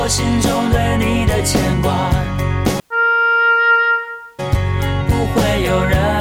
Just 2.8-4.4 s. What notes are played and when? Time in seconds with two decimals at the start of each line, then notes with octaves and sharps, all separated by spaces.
2.92 A#4